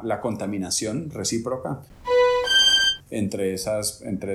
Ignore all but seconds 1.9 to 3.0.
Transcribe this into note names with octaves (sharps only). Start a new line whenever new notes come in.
B4
G6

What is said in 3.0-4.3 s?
entre esas, entre